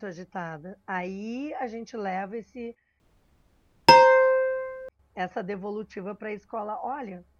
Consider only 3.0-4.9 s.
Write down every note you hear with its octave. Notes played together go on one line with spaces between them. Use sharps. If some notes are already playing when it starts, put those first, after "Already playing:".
C5 A#5